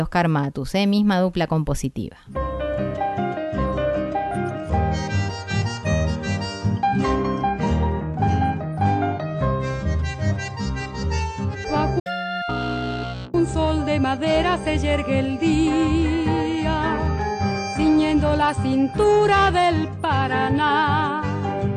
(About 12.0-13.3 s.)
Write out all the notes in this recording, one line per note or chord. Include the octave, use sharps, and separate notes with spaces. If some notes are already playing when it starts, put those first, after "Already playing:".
F#3 F5 A6
B1 B3 D#4 G#4